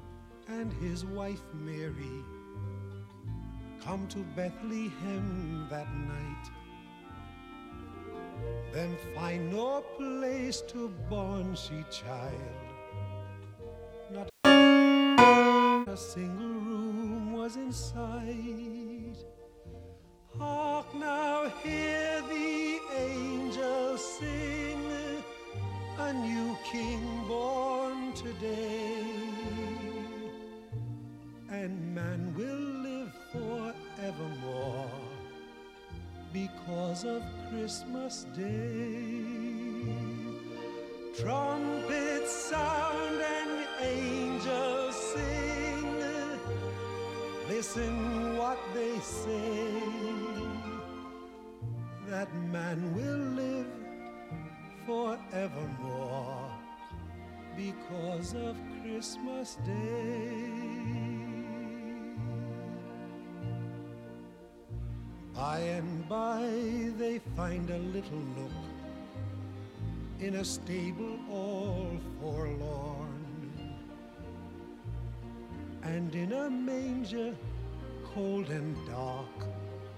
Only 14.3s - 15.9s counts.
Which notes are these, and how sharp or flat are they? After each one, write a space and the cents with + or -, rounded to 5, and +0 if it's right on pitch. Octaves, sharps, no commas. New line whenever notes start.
C#4 +0 D5 +0
B3 -40 B4 +0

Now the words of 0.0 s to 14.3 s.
and his wife Mary come to Bethlehem that night. Them find no place to born she child. Not